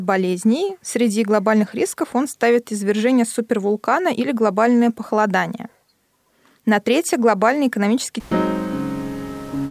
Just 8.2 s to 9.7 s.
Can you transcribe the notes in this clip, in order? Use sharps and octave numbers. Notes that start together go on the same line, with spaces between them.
F#3 G#3 C4 D#4
C#3
C#3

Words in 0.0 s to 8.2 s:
болезней среди глобальных рисков он ставит извержение супервулкана или глобальное похолодание. На третье– глобальный экономический